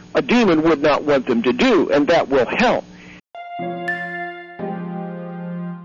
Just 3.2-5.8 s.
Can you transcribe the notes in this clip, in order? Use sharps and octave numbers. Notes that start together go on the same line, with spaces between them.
F5
F3 C#5
A6
F3 G#3 G4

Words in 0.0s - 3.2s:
a demon would not want them to do, and that will help.